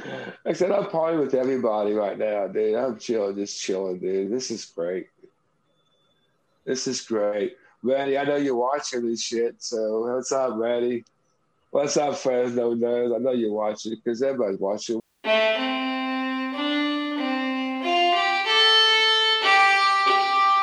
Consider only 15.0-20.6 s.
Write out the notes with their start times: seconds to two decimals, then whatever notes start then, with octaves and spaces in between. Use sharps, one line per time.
15.24 A3
15.57 C4
16.53 D4
17.17 C4
17.82 F4
18.14 G4
18.46 A4
19.43 G4
20.07 G4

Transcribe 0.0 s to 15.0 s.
I said, I'm partying with everybody right now, dude. I'm chilling, just chilling, dude. This is great. This is great. Randy, I know you're watching this shit, so what's up, Randy? What's up, Fresno Nerds? I know you're watching because everybody's watching.